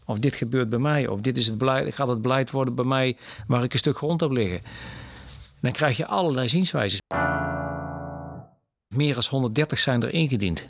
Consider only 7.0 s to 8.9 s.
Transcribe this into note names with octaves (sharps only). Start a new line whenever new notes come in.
E2 C#3 F3 A3 D4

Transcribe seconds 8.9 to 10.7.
Meer dan 130 zijn er ingediend.